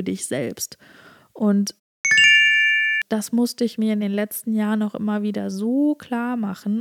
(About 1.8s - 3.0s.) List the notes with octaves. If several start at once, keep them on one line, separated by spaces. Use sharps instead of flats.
C#7
A6
F7
D7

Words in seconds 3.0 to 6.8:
das musste ich mir in den letzten Jahren auch immer wieder so klar machen